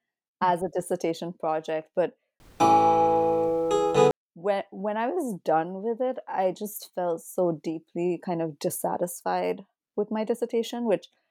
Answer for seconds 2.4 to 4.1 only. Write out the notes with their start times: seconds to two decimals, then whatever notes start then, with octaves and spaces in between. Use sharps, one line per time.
2.60 A1 E3 C#4 D6
3.71 G#4
3.95 D3 B3 G#4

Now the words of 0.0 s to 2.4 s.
as a dissertation project, but